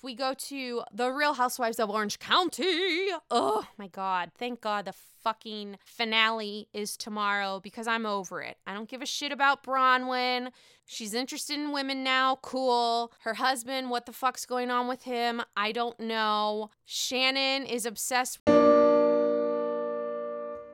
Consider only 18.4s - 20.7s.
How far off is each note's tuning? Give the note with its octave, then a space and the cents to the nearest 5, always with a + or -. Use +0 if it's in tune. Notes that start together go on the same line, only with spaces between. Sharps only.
F#3 -30 A#3 +30 D4 +0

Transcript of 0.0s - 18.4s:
we go to The Real Housewives of Orange County, oh my God, thank God the fucking finale is tomorrow because I'm over it. I don't give a shit about Braunwyn. She's interested in women now, cool. Her husband, what the fuck's going on with him? I don't know. Shannon is obsessed